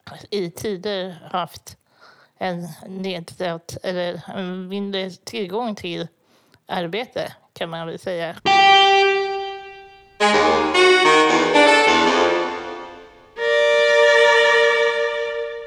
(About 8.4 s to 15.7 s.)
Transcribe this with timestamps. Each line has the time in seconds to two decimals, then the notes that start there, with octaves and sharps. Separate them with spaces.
8.46 G4 G5
10.21 G#3
10.33 D#2
10.75 F#4
11.04 D#3
11.29 E2
11.54 D4
11.66 A4
11.87 E2
12.06 F2
13.38 A#4 D5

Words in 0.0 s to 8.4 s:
i tider haft en nedsatt eller mindre tillgång till arbete kan man väl säga